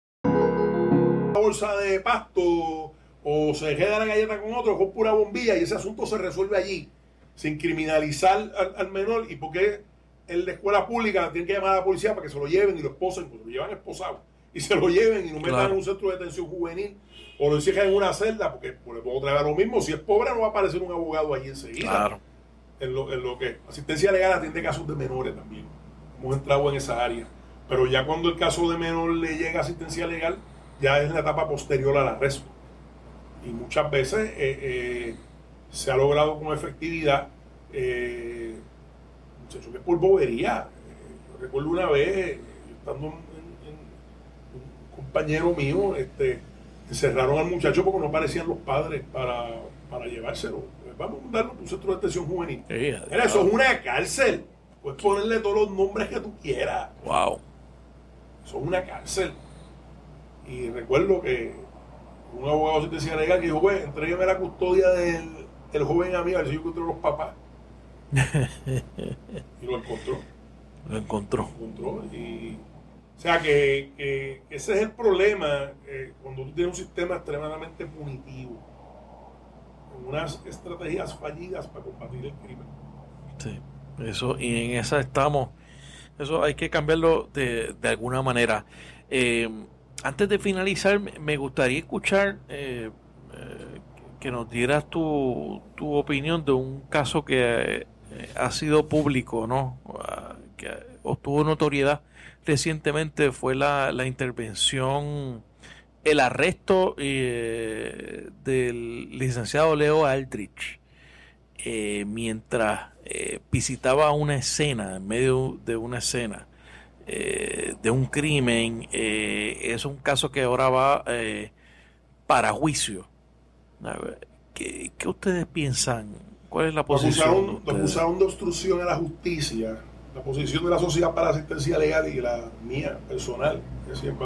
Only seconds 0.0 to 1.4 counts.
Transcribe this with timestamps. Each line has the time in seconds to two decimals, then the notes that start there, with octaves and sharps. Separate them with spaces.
0.24 C#2 C#3 F3 G#3 B3 B4
0.35 G#4
0.42 A#4
0.57 G#4
0.74 F4
0.91 C#2 C#3 F3 G#3 B3 F4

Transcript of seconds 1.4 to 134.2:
bolsa de pasto o se queda la galleta con otro con pura bombilla y ese asunto se resuelve allí sin criminalizar al, al menor y por qué el de escuela pública tiene que llamar a la policía para que se lo lleven y lo esposen, pues lo llevan esposado y se lo lleven y no metan Claro. en un centro de detención juvenil o lo exigen en una celda porque pues, puedo traer a lo mismo si es pobre no va a aparecer un abogado allí enseguida claro en lo, en lo que asistencia legal atiende casos de menores también. Hemos entrado en esa área. Pero ya cuando el caso de menor le llega asistencia legal, ya es la etapa posterior al arresto. Y muchas veces eh, eh, se ha logrado con efectividad, eh, muchacho, que es por bobería. Eh, recuerdo una vez, eh, estando en, en- un compañero mío, este, encerraron al muchacho porque no aparecían los padres para, para llevárselo. Pues vamos a mandarlo a un centro de detención juvenil. Mira, eso es una cárcel. Puedes ponerle todos los nombres que tú quieras. wow Eso es una cárcel. Y recuerdo que un abogado de asistencia legal que dijo, pues, entrégueme la custodia del, del joven amigo, a ver si yo encuentro los papás. Y lo encontró. lo encontró Lo encontró. Y, o sea que, que ese es el problema eh, cuando tú tienes un sistema extremadamente punitivo. Con unas estrategias fallidas para combatir el crimen. Sí, eso, y en esa estamos. Eso hay que cambiarlo de, de alguna manera. Eh, antes de finalizar, me- gustaría escuchar eh, eh, que nos dieras tu, tu opinión de un caso que ha sido público, ¿no? Ah, Que obtuvo notoriedad recientemente fue la, la intervención, el arresto eh, del licenciado Leo Aldrich eh, mientras eh, visitaba una escena, en medio de una escena, eh, de un crimen, eh, es un caso que ahora va para juicio. ¿Qué, ¿Qué, ustedes piensan? ¿Cuál es la posición? Acusaron de obstrucción a la justicia. La posición de la Sociedad para la Asistencia Legal y la mía personal, que siempre